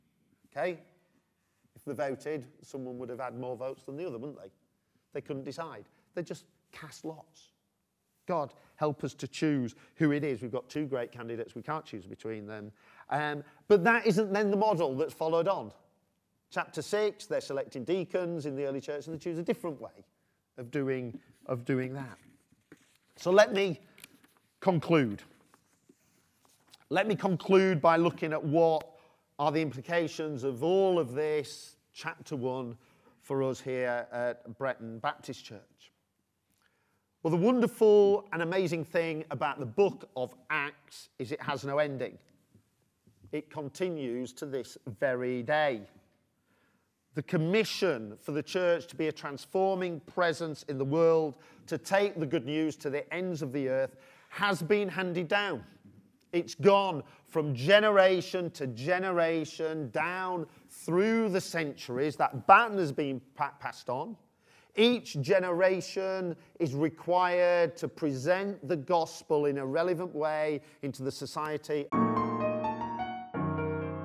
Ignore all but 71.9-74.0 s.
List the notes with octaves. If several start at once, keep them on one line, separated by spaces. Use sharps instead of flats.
A#2 F#3 A3 D#4 C#6
C6
D#5
A5
A#5
F#5
F#2 D#3 F#3 A#4
A#4
C5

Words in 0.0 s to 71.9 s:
Okay? If they voted, someone would have had more votes than the other, wouldn't they? They couldn't decide. They just cast lots. God, help us to choose who it is. We've got two great candidates. We can't choose between them. Um, but that isn't then the model that's followed on. Chapter 6, they're selecting deacons in the early church and they choose a different way of doing, of doing that. So let me conclude. Let me conclude by looking at what are the implications of all of this, chapter 1, for us here at Bretton Baptist Church. Well, the wonderful and amazing thing about the book of Acts is it has no ending. It continues to this very day. The commission for the church to be a transforming presence in the world, to take the good news to the ends of the earth, has been handed down. It's gone from generation to generation, down through the centuries. That baton has been passed on. Each generation is required to present the gospel in a relevant way into the society